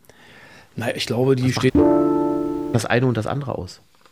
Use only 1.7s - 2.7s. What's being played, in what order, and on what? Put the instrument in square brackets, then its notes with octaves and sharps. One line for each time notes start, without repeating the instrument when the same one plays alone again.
[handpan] D4 E4 F4 A4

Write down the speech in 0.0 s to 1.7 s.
Naja, ich glaube, die Was macht steht.